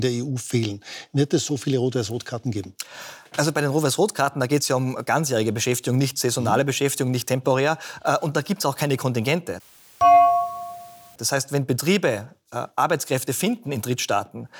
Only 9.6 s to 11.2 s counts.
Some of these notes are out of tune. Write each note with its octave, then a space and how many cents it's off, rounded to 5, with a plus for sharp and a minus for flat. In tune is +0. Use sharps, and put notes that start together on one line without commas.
F5 +0 C#6 +0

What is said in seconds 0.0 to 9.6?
der EU fehlen. Wird es so viele Rot-Weiß-Rot-Karten geben? Also bei den Rot-Weiß-Rot-Karten, da geht es ja um ganzjährige Beschäftigung, nicht saisonale Beschäftigung, nicht temporär. Äh, und da gibt es auch keine Kontingente.